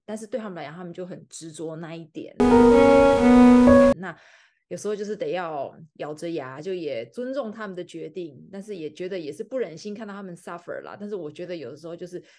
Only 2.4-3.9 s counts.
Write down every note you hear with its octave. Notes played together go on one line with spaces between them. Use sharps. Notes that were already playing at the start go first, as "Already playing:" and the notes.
Already playing: B3 G#4 A#4
A#4
C#4
B3
C#5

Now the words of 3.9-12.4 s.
那 有时候就是得要咬着牙，就也尊重他们的决定，但是也觉得也是不忍心看到他们 suffer 啦。但是我觉得有的时候就是